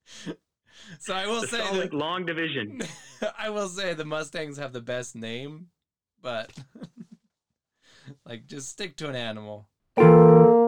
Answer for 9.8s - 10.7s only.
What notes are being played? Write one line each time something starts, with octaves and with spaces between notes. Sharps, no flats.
E3 A#3 F4 A4 G5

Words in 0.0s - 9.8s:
So I will The say, solid that, long division. I will say the Mustangs have the best name, but like just stick to an animal.